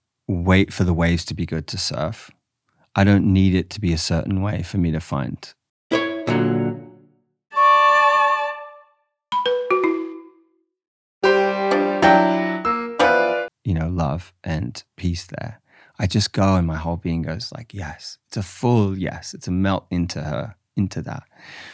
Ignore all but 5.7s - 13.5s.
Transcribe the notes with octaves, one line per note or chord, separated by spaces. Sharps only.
E4 C5 C#5
A#2 D3 F#3
D5 A5 C#6
B5
B4
F#4
E4
G3 G4 C5
F3 D4
F#3 D4 E4 F4 G5
A#3 E6
E3 F3 B3 F4 B4 D5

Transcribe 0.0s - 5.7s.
wait for the waves to be good to surf. I don't need it to be a certain way for me to find,